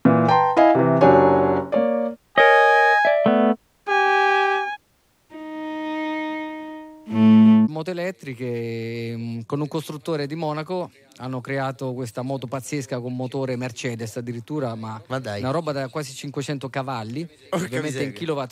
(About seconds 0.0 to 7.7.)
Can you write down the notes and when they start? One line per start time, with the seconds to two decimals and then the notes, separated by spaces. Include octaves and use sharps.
0.05 A#2 E3
0.28 B4 G5 A5 A#5 C6
0.57 E4 D#5 F5 G#5
0.75 C3 E3
1.01 F#1 F#3 D4 G4 C#5 G#5
1.72 A#3 C#5 D5
2.38 A#4 C#5 D#5 G#5
3.05 D5 E5
3.26 A3 B3
3.88 G4 G#5
5.35 D#4
7.08 A2 A3